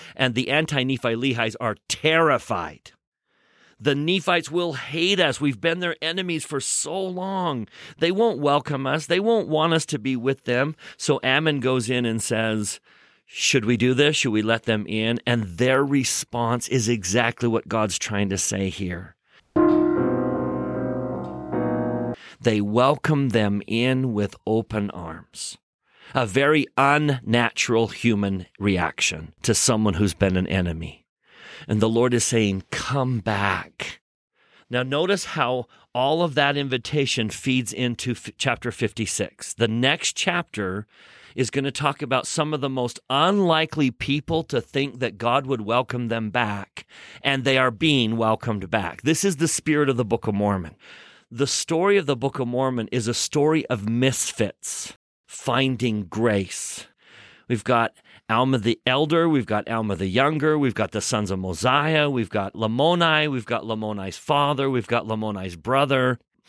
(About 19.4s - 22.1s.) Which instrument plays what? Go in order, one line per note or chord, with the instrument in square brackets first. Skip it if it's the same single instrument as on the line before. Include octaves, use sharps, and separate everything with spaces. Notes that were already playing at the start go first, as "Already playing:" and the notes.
[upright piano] C2 [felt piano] D#4 F4
[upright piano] B2 G3 C4
C2
B2 G3 C4
C2
A#2 F#3 B3 D#4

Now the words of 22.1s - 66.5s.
They welcome them in with open arms. A very unnatural human reaction to someone who's been an enemy. And the Lord is saying, come back. Now, notice how all of that invitation feeds into f- chapter 56. The next chapter is going to talk about some of the most unlikely people to think that God would welcome them back, and they are being welcomed back. This is the spirit of the Book of Mormon. The story of the Book of Mormon is a story of misfits finding grace. We've got Alma the elder, we've got Alma the younger, we've got the sons of Mosiah, we've got Lamoni, we've got Lamoni's father, we've got Lamoni's brother.